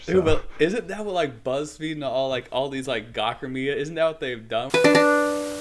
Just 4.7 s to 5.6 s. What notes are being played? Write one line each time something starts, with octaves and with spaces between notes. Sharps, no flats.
B4
D4
D4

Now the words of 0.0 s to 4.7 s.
So. but isn't that what like BuzzFeed and all like all these like Gawker media? Isn't that what they've done?